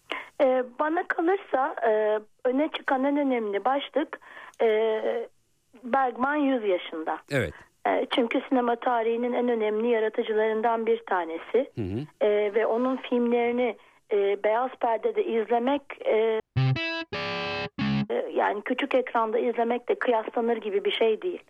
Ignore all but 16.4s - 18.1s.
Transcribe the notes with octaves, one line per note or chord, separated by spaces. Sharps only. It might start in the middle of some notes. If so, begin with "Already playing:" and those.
C3
E4
G#4 D5
G#3 C#4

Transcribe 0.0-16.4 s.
Ee, bana kalırsa e, öne çıkan en önemli başlık e, Bergman 100 yaşında. Evet. E, çünkü sinema tarihinin en önemli yaratıcılarından bir tanesi Hı hı. E, ve onun filmlerini e, beyaz perdede izlemek e,